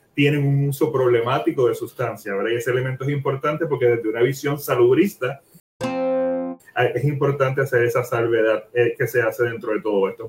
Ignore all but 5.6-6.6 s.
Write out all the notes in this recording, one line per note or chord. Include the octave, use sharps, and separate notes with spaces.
F3 C4